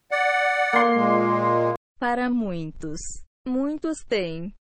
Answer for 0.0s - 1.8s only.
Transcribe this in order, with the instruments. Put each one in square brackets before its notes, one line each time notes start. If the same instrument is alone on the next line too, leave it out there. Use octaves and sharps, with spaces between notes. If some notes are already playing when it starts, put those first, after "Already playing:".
[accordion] D5 F#5
[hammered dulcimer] A#3 C6
[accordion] A#2 G#3